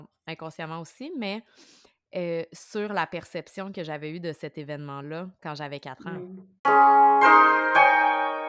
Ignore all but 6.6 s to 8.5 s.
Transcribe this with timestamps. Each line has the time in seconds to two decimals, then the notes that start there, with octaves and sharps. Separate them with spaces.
6.65 G#3 C#4
7.21 D#4 A#4 C5 C6
7.75 C#5 G5 G#5 C#6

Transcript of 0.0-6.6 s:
inconsciemment aussi, mais euh, sur la perception que j'avais eue de cet événement-là quand j'avais quatre ans.